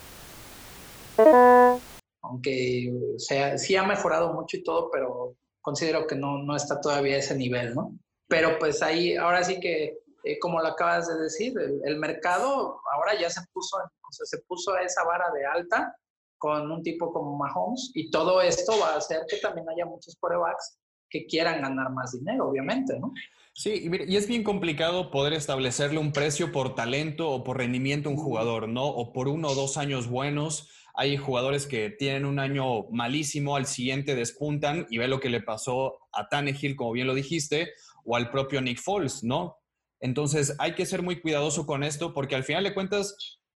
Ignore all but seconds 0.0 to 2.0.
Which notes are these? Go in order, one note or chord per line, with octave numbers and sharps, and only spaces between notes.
A3
D#4
B3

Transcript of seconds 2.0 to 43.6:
aunque sea, sí ha mejorado mucho y todo, pero considero que no, no está todavía a ese nivel, ¿no? Pero pues ahí, ahora sí que, eh, como lo acabas de decir, el, mercado ahora ya se puso, o sea, se puso a esa vara de alta con un tipo como Mahomes y todo esto va a hacer que también haya muchos corebacks que quieran ganar más dinero, obviamente, ¿no? Sí, y, es bien complicado poder establecerle un precio por talento o por rendimiento a un jugador, ¿no? O por uno o dos años buenos. Hay jugadores que tienen un año malísimo, al siguiente despuntan y ve lo que le pasó a Tannehill, como bien lo dijiste, o al propio Nick Foles, ¿no? Entonces hay que ser muy cuidadoso con esto porque al final de cuentas